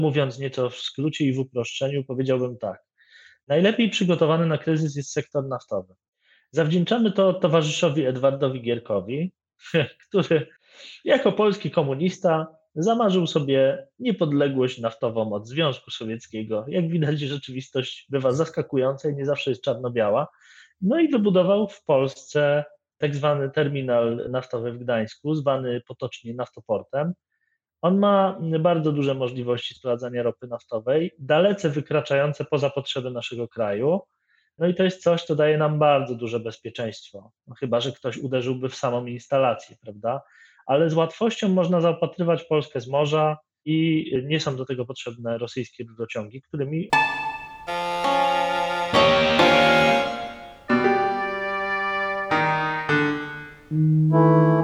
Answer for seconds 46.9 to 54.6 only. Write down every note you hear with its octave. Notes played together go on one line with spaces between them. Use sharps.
A5
F3
C#4
A#3 G4 C#5 D#5 E5
C#4 D4 F4 C5 F5
B2 G3 D5
G4
D#3 D#4
D3
D#3
E3 A3 E4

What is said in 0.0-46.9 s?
mówiąc nieco w skrócie i w uproszczeniu, powiedziałbym tak. Najlepiej przygotowany na kryzys jest sektor naftowy. Zawdzięczamy to towarzyszowi Edwardowi Gierkowi, który jako polski komunista zamarzył sobie niepodległość naftową od Związku Sowieckiego. Jak widać, rzeczywistość bywa zaskakująca i nie zawsze jest czarno-biała. No i wybudował w Polsce tak zwany terminal naftowy w Gdańsku, zwany potocznie naftoportem. On ma bardzo duże możliwości sprowadzania ropy naftowej, dalece wykraczające poza potrzeby naszego kraju. No i to jest coś, co daje nam bardzo duże bezpieczeństwo. No chyba, że ktoś uderzyłby w samą instalację, prawda? Ale z łatwością można zaopatrywać Polskę z morza i nie są do tego potrzebne rosyjskie rurociągi, którymi